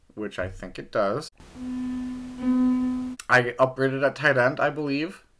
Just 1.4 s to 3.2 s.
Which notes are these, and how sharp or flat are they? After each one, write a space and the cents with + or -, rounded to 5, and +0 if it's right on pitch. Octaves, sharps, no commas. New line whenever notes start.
B3 +35
B3 +40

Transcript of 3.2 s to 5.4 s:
I upgraded at tight end, I believe.